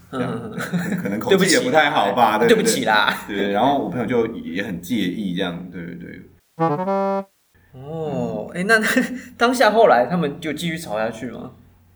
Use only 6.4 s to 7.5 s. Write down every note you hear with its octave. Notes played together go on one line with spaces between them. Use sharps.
E3
D3
F#3
G3